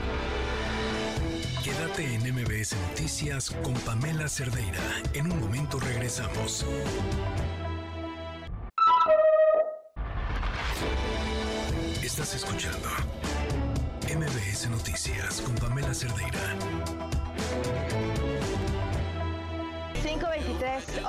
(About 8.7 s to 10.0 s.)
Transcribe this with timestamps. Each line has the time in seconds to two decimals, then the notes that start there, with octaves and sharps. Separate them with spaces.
8.78 E6
8.87 B5
8.97 E6
9.06 D#5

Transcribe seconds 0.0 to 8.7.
Quédate en MBS Noticias con Pamela Cerdeira. En un momento regresamos.